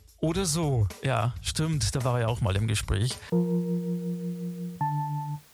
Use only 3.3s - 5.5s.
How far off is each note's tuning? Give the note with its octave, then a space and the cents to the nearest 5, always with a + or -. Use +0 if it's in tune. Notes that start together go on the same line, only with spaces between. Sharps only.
F3 +0 A#4 +15
D3 +5 A5 +0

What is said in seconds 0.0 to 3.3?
Oder so. Ja, stimmt, da war er ja auch mal im Gespräch.